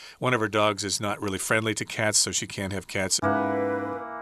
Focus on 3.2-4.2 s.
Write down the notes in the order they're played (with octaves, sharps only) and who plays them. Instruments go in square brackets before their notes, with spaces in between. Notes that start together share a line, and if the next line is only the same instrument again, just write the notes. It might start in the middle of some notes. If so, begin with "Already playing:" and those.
[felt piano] G#2 C#4 [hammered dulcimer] E3 A#3 F#5 [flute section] B4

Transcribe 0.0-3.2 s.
One of her dogs is not really friendly to cats, so she can't have cats